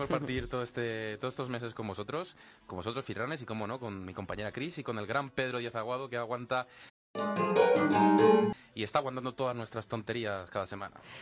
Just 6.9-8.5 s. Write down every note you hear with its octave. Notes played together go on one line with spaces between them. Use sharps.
G#3 D5
F3 G#4
A#4 B4 C#5 F#5 G5
D#3 D4
G3 G#3 D#4
A#2 G3 A3 G#4